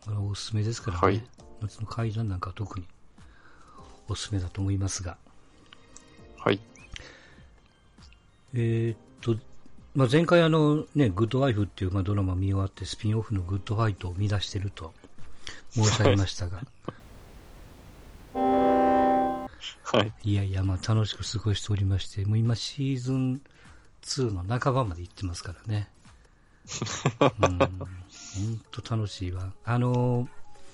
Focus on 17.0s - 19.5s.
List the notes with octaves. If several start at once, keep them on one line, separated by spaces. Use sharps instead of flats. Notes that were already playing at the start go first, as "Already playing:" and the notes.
G2 A#2 C4
B2 E3 G3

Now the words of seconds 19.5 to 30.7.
はい。いやいや、まあ楽しく過ごしておりまして、もう今シーズン 2の半ばまで行ってますからね。うん、ほんと楽しいわ。あのー